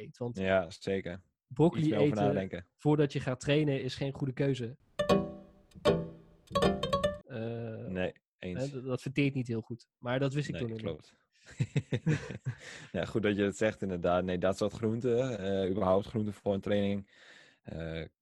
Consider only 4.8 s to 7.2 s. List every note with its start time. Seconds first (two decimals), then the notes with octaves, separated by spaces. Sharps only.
4.99 D5
5.10 E3 G3 B3 C#5
5.86 E2 C3 E3 A3 D4
6.56 C#5
6.62 D3 G3 C4 F4 D5
6.83 C5
6.93 C#5
7.04 D5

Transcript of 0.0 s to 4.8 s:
eet. Want ja, zeker. Broccoli eten voordat je gaat trainen is geen goede keuze.